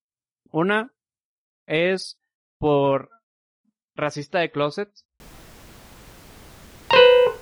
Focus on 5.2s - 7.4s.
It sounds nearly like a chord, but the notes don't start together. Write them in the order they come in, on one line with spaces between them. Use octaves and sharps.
A#5 C5 B4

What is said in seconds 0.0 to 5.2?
Una es por racista de closet,